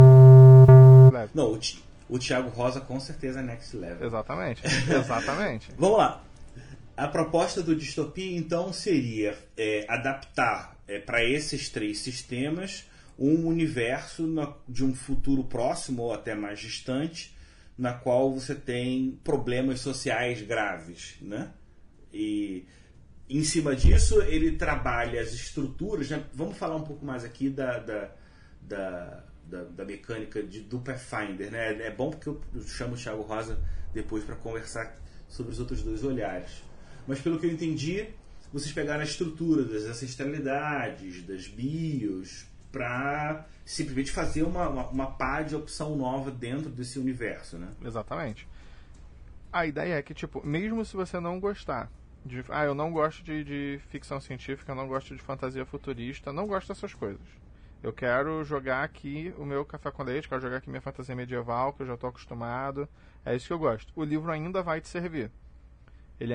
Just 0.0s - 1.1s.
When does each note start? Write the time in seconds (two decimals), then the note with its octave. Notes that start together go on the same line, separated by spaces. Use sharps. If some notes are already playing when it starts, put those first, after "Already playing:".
Already playing: C3
0.68 C3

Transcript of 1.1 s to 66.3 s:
Level. Não, o Thiago Rosa com certeza é next level. Exatamente, exatamente. Vamos lá. A proposta do Distopia, então, seria é, adaptar para esses três sistemas um universo na- de um futuro próximo ou até mais distante, na qual você tem problemas sociais graves, né? E em cima disso, ele trabalha as estruturas. Né? Vamos falar um pouco mais aqui da, da, da, da- da mecânica de, do Pathfinder. Né? É bom porque eu chamo o Thiago Rosa depois para conversar sobre os outros dois olhares. Mas pelo que eu entendi, vocês pegaram a estrutura das ancestralidades, das bios, para simplesmente fazer uma, uma, uma pá de opção nova dentro desse universo. Né? Exatamente. A ideia é que, tipo, mesmo se você não gostar de. Ah, eu não gosto de, de ficção científica, não gosto de fantasia futurista, não gosto dessas coisas. Eu quero jogar aqui o meu café com leite, quero jogar aqui minha fantasia medieval, que eu já estou acostumado. É isso que eu gosto. O livro ainda vai te servir. Ele